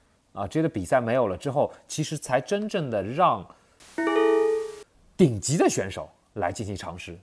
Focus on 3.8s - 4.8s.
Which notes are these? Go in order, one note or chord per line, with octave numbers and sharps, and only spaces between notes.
E4
G#4
A4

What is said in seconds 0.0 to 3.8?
啊，这个比赛没有了之后，其实才真正的让